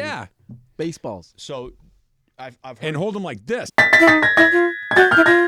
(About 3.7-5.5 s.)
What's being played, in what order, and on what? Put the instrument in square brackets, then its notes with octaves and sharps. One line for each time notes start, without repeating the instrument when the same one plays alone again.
[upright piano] A6 B6
A6 B6
[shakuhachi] E4
[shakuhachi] D#4 [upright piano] A6 B6
[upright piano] G#6 A#6
[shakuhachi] E4 [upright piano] G#6 A#6
[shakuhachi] F4
[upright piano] G#6
[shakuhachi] F#4 [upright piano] G6 A6
[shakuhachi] E4 [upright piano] F6 G6
[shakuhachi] F4 [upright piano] G#6 A#6